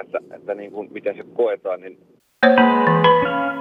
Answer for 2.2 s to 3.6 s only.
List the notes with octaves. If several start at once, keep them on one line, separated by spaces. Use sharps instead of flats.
A#3 C5 C#5
G#3 A#3 B4 B5
E3
B4 B5
C#4 F5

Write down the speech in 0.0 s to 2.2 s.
että, että niin kuin miten se koetaan, niin